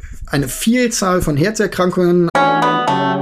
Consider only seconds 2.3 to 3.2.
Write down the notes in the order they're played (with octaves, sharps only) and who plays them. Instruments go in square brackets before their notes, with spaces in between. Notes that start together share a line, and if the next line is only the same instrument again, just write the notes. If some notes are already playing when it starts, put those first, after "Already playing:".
[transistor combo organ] E3 A3 D4 F#4 [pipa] C#4
[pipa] B3
[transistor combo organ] C#3 F#3 C#4 G4 [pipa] A3